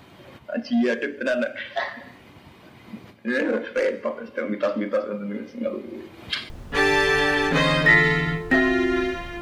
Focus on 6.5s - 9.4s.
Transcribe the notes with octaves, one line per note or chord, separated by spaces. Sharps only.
D3 G4 A5
E2 D3 C#4 C5 D#5
F4 A4 A#6 B6
C4 F4 F#4 E5 A#6